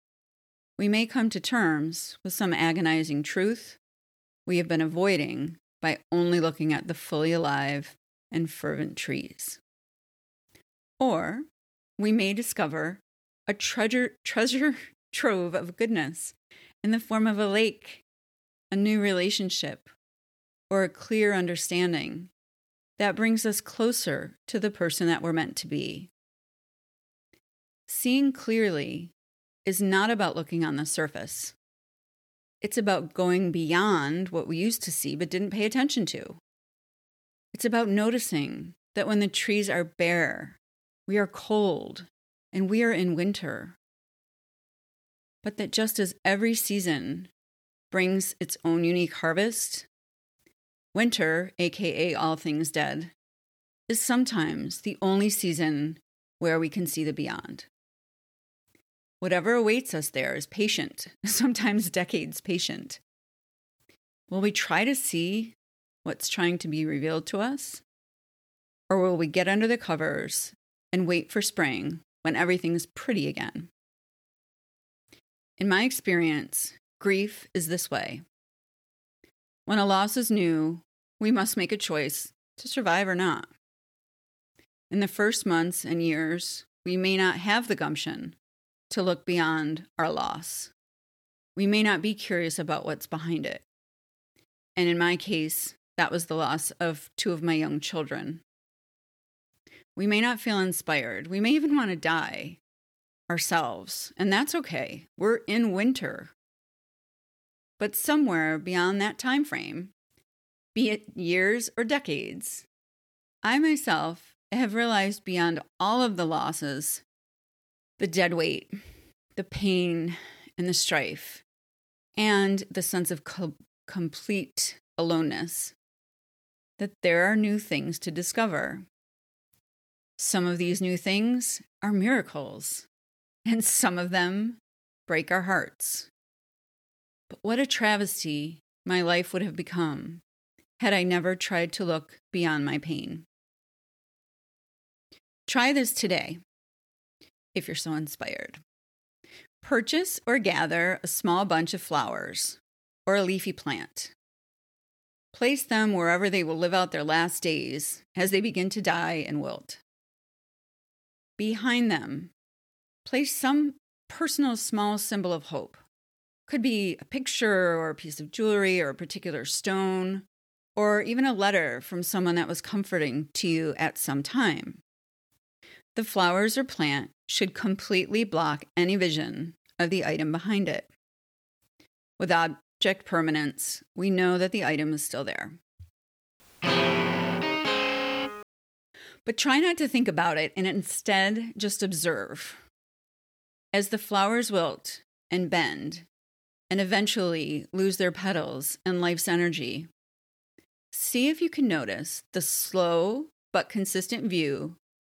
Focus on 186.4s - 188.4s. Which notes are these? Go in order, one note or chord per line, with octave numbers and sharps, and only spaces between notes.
A2 C3 E3 F3 B3
D#4
G#3 C#4 C5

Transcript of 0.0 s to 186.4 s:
We may come to terms with some agonizing truth we have been avoiding by only looking at the fully alive and fervent trees. Or we may discover a treasure, treasure trove of goodness in the form of a lake, a new relationship, or a clear understanding that brings us closer to the person that we're meant to be. Seeing clearly is not about looking on the surface. It's about going beyond what we used to see but didn't pay attention to. It's about noticing that when the trees are bare, we are cold and we are in winter. But that just as every season brings its own unique harvest, winter, aka all things dead, is sometimes the only season where we can see the beyond. Whatever awaits us there is patient, sometimes decades patient. Will we try to see what's trying to be revealed to us? Or will we get under the covers and wait for spring when everything's pretty again? In my experience, grief is this way. When a loss is new, we must make a choice to survive or not. In the first months and years, we may not have the gumption to look beyond our loss. We may not be curious about what's behind it. And in my case, that was the loss of two of my young children. We may not feel inspired. We may even want to die ourselves, and that's okay. We're in winter. But somewhere beyond that time frame, be it years or decades, I myself have realized beyond all of the losses the dead weight, the pain, and the strife, and the sense of co- complete aloneness, that there are new things to discover. Some of these new things are miracles, and some of them break our hearts. But what a travesty my life would have become had I never tried to look beyond my pain. Try this today if you're so inspired. Purchase or gather a small bunch of flowers or a leafy plant. Place them wherever they will live out their last days as they begin to die and wilt. Behind them, place some personal small symbol of hope. Could be a picture or a piece of jewelry or a particular stone, or even a letter from someone that was comforting to you at some time. The flowers or plant should completely block any vision of the item behind it. With object permanence, we know that the item is still there.